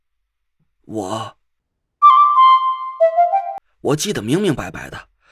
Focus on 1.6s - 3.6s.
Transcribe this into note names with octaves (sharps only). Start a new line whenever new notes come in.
D6
C6
D6
C6
E5
F5
G5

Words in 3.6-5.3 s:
我记得明明白白的，